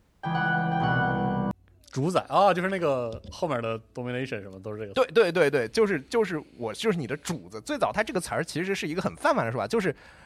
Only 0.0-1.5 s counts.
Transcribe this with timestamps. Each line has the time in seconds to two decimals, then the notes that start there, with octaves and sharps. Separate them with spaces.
0.23 C#2 C#3 E3 G5
0.35 F#5
0.45 G5
0.72 G5
0.80 C2 B2 F#5